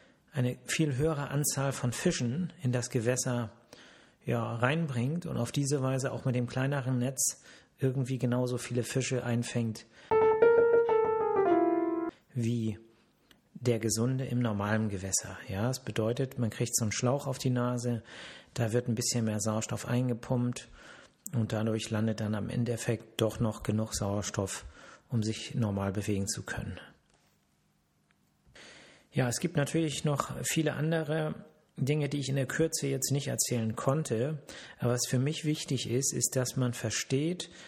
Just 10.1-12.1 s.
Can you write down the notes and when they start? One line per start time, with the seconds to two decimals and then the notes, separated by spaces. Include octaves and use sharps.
10.11 A4
10.21 A4
10.31 A4
10.42 A#4
10.58 A#4
10.73 A#4
10.89 A4
11.05 A4
11.20 G#4
11.36 G4
11.45 F4
11.51 E4